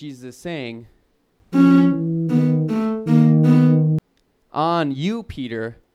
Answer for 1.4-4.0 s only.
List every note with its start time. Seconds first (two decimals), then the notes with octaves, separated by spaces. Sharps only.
1.53 F3 C#4
1.92 E3
2.30 D#3 B3
2.69 A3
3.07 D#3 A#3
3.44 B3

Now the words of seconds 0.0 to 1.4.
Jesus is saying,